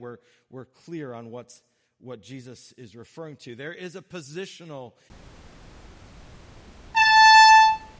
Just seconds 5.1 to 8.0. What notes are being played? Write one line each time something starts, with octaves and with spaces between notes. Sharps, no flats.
A5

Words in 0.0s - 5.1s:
we're, we're clear on what's, what Jesus is referring to. There is a positional